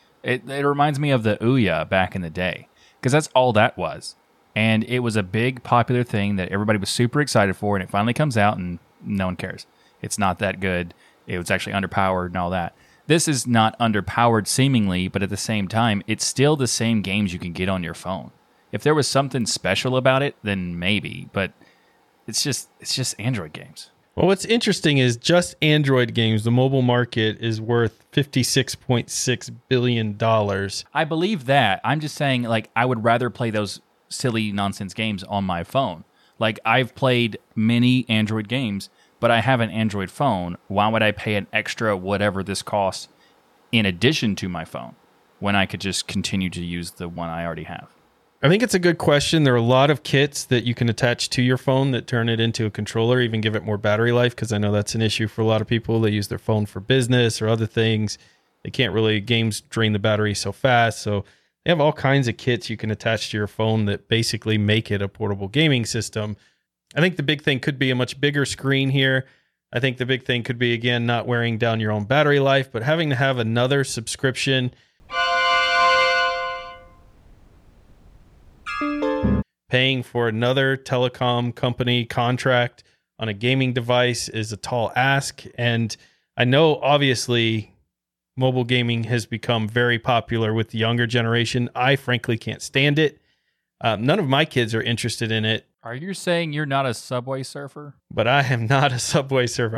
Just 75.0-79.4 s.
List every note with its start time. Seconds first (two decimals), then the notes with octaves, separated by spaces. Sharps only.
75.13 C5 F5 C6 D6 F#6
78.66 D6 D#6 F6 G#6 C7 E7
78.81 D4
79.02 D4 A4 C5 A5 G#6
79.23 D2 A2 C#3 G3 G#3 B3